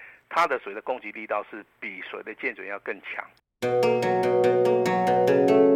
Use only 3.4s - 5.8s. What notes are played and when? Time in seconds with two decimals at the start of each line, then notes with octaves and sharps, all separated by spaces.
3.62 B2
3.83 A#3
4.02 F#3
4.23 B2
4.44 B2
4.65 A#3
4.86 F#3
5.07 B2
5.27 C#3
5.48 A3